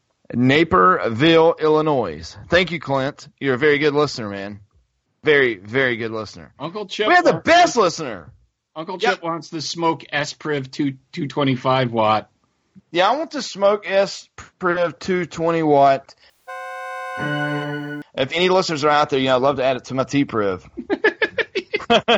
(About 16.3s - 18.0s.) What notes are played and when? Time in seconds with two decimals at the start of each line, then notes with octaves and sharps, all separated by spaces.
16.48 C5 F#5
17.16 D3 F#6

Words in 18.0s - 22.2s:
If any listeners are out there, yeah, I'd love to add it to my T Priv.